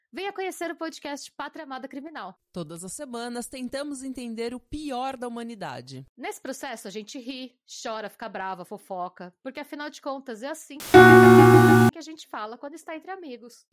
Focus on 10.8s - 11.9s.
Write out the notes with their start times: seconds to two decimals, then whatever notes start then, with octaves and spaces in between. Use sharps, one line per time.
10.94 A#2 F#4
11.09 A#2
11.23 A#2
11.38 A#2
11.54 A#2
11.68 A#2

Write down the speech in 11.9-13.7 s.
que a gente fala quando está entre amigos.